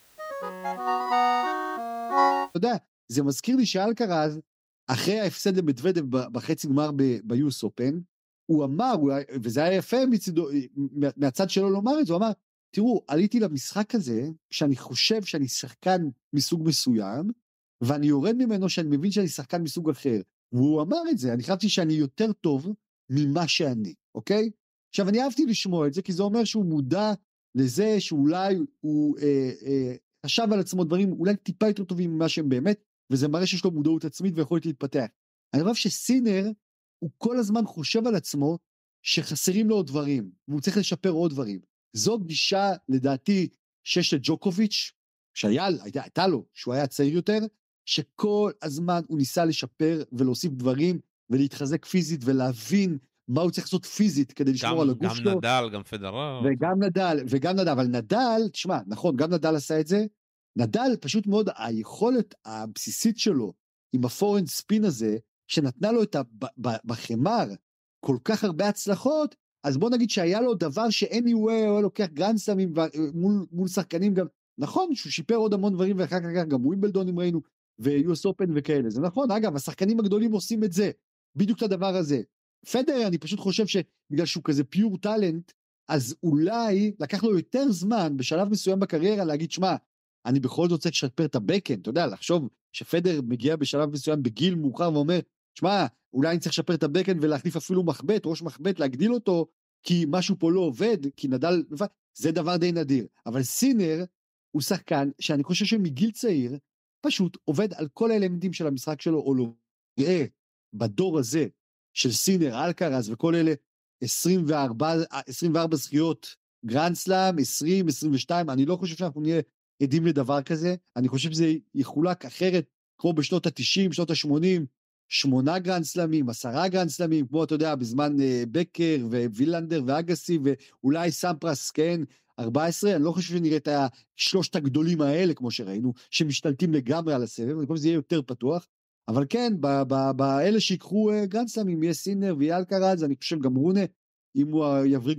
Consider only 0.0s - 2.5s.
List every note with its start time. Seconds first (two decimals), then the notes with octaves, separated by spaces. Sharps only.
0.19 D#5
0.30 C#5
0.42 F#3 G#4 B4
0.64 F5 G#5
0.76 B3 F#4
0.87 A#5
0.99 B5
1.09 B3 F#5 A#5
1.43 D#4 F#4
1.76 A#3
2.10 C#4 F#4
2.17 B5
2.31 A#5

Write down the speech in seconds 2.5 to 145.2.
יודע, זה מזכיר לי שאלקרז, אחרי ההפסד למדוודב בחצי גמר ביוס אופן, הוא אמר, וזה היה יפה מצידו, מהצד שלו לומר את זה, הוא אמר, תראו, עליתי למשחק הזה, כשאני חושב שאני שחקן מסוג מסוים, ואני יורד ממנו שאני מבין שאני שחקן מסוג אחר. והוא אמר את זה, אני חשבתי שאני יותר טוב ממה שאני, אוקיי? עכשיו, אני אהבתי לשמוע את זה, כי זה אומר שהוא מודע לזה שאולי הוא אה, אה, חשב על עצמו דברים אולי טיפה יותר טובים ממה שהם באמת, וזה מראה שיש לו מודעות עצמית ויכולת להתפתח. אני חושב שסינר, הוא כל הזמן חושב על עצמו שחסרים לו עוד דברים, והוא צריך לשפר עוד דברים. זו גישה, לדעתי, שיש לג'וקוביץ', שהיה, הייתה, הייתה לו, שהוא היה צעיר יותר, שכל הזמן הוא ניסה לשפר ולהוסיף דברים ולהתחזק פיזית ולהבין מה הוא צריך לעשות פיזית כדי לשמור גם, על הגוף שלו. גם נדל, גם פדרר. וגם נדל, וגם נדל, אבל נדל, תשמע, נכון, גם נדל עשה את זה, נדל פשוט מאוד, היכולת הבסיסית שלו עם הפורנד ספין הזה, שנתנה לו את. בחמר כל כך הרבה הצלחות, אז בוא נגיד שהיה לו דבר שאניווי הוא היה לוקח גרנדסטאמים מול, מול שחקנים גם, נכון שהוא שיפר עוד המון דברים ואחר כך גם ווימבלדונים ראינו ויוס אופן וכאלה, זה נכון, אגב השחקנים הגדולים עושים את זה, בדיוק את הדבר הזה. פדר אני פשוט חושב שבגלל שהוא כזה פיור טאלנט, אז אולי לקח לו יותר זמן בשלב מסוים בקריירה להגיד שמע, אני בכל זאת רוצה לשפר את הבקאנד, אתה יודע, לחשוב שפדר מגיע בשלב מסוים בגיל מאוחר ואומר, שמע, אולי אני צריך לשפר את הבקאנד ולהחליף אפילו מחבט, ראש מחבט, להגדיל אותו, כי משהו פה לא עובד, כי נדל, זה דבר די נדיר. אבל סינר הוא שחקן שאני חושב שמגיל צעיר, פשוט עובד על כל האלמנטים של המשחק שלו, או לא. תראה, בדור הזה של סינר, אלקרז וכל אלה, 24, 24 זכיות גרנד סלאם, 20, 22, אני לא חושב שאנחנו נהיה עדים לדבר כזה, אני חושב שזה יחולק אחרת, כמו בשנות ה-90, שנות ה-80, שמונה גרנד סלמים, עשרה גרנד סלמים, כמו אתה יודע, בזמן uh, בקר ווילנדר ואגסי ואולי סמפרס, כן, 14, אני לא חושב שנראה את השלושת הגדולים האלה, כמו שראינו, שמשתלטים לגמרי על הסבב, אני חושב שזה יהיה יותר פתוח, אבל כן, באלה שיקחו uh, גרנד סלמים, יהיה סינר ויהיה אלקרז, אני חושב גם רונה, אם הוא יבריג